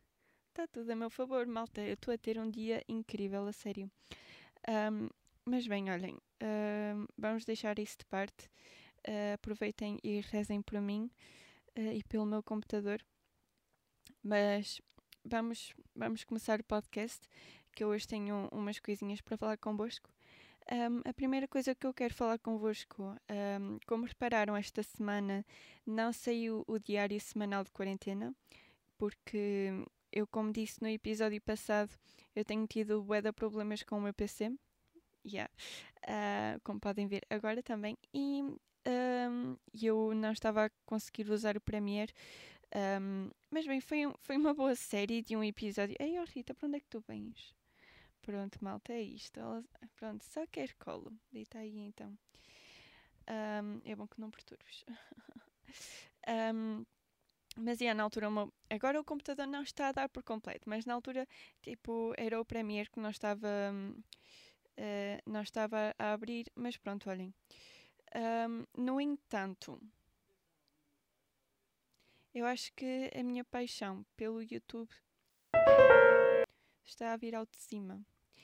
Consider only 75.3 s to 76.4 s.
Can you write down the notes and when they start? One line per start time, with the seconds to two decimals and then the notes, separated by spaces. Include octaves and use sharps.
75.54 E5
75.67 C#5
75.78 C5
75.90 A#4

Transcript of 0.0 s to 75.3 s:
está tudo a meu favor, malta. Eu estou a ter um dia incrível, a sério. Um, mas bem, olhem, uh, vamos deixar isso de parte. Uh, aproveitem e rezem por mim uh, e pelo meu computador. Mas vamos, vamos começar o podcast, que eu hoje tenho umas coisinhas para falar convosco. Um, a primeira coisa que eu quero falar convosco, um, como repararam, esta semana não saiu o diário semanal de quarentena, porque eu, como disse no episódio passado, eu tenho tido bué problemas com o meu PC yeah. Uh, como podem ver agora também. E um, eu não estava a conseguir usar o Premiere. Um, mas bem, foi, foi uma boa série de um episódio. Ei, oh Rita, para onde é que tu vens? Pronto, malta, é isto. Pronto, só quer colo. Deita aí então. É bom que não perturbes. mas yeah, na altura, uma... agora o computador não está a dar por completo, mas na altura, tipo, era o Premiere que não estava. Uh, não estava a abrir, mas pronto, olhem. Um, no entanto, eu acho que a minha paixão pelo YouTube